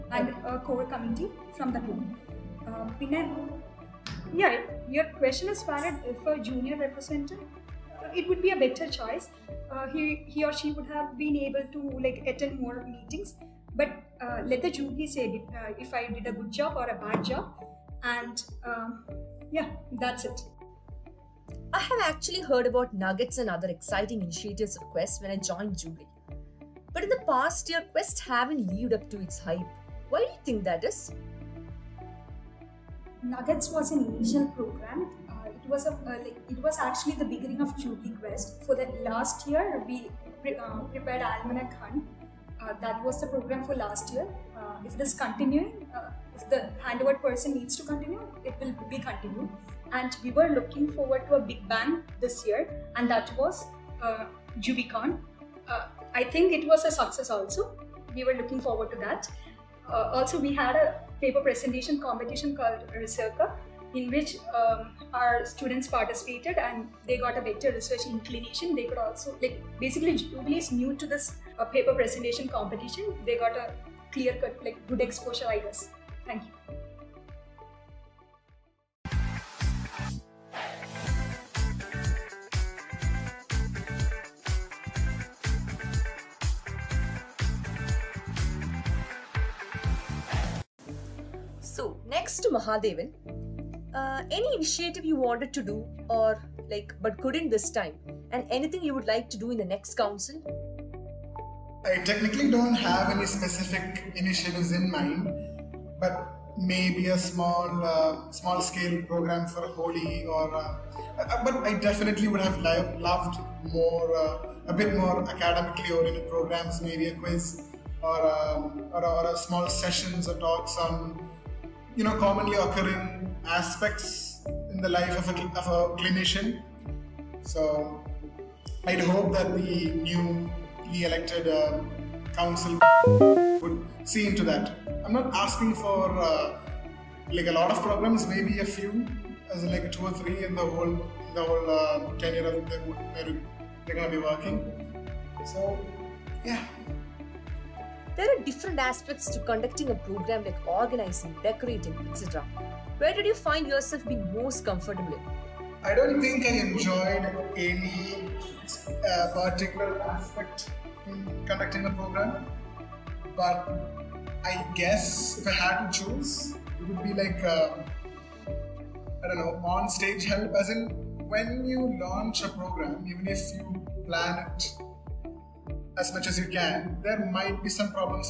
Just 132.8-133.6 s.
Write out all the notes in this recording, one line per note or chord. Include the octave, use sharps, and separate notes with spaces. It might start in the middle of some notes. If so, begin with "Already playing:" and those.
E5 A#5 F6
G#2 B4
C#4 G4 D#5
F4